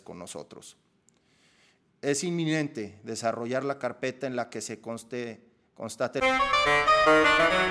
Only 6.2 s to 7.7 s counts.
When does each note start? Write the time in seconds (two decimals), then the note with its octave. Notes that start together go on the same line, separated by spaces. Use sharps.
6.21 C4
6.40 C#5
6.53 D5
6.66 D3
6.87 D#5
7.06 D#3
7.24 D4
7.38 E3
7.50 F#3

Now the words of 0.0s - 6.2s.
con nosotros. Es inminente desarrollar la carpeta en la que se conste, constate